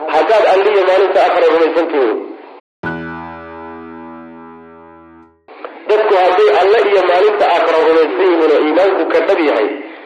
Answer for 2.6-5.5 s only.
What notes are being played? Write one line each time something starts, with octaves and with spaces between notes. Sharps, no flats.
E2 F#6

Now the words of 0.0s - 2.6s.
haddaad alle iyo maalinta aakhira rumaysantihiin